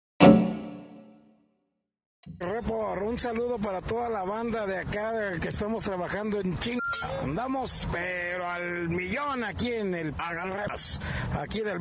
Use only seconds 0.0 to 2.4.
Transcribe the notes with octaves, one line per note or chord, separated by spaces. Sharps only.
D2 A2 C3 F#3 D4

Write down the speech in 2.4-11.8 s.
repo, un saludo para toda la banda de acá que estamos trabajando en ching. Andamos, pero al millón aquí en el Agarreras, aquí del